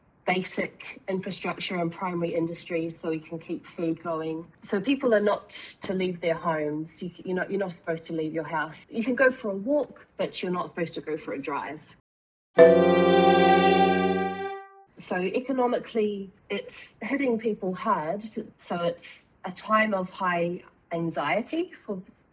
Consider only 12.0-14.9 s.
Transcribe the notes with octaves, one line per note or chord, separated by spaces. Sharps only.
F#2 F3 G4 B4 E5